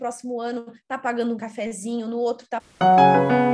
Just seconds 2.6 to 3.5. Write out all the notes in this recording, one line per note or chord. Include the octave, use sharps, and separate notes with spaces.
F#3 F#5
C#3 G#5
C#3 B4
B3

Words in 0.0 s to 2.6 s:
próximo ano está pagando um cafezinho, no outro está